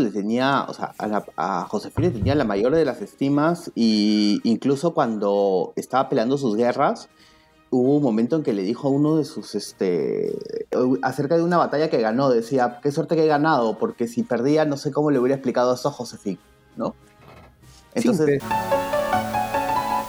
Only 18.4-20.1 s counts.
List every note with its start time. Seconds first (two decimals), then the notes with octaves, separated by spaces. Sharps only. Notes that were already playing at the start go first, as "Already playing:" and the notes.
Already playing: A2 F#3
18.51 A5
18.71 C#4 C#5
18.93 D5
19.13 A2 F#5
19.34 G#5
19.54 C#4 A5
19.69 A5
19.76 B5
19.90 G#5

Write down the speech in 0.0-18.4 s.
le tenía, o sea, a, la- a Josefina le tenía la mayor de las estimas y incluso cuando estaba peleando sus guerras, hubo un momento en que le dijo a uno de sus, este, acerca de una batalla que ganó, decía, qué suerte que he ganado, porque si perdía no sé cómo le hubiera explicado eso a Josefina, ¿no? Entonces,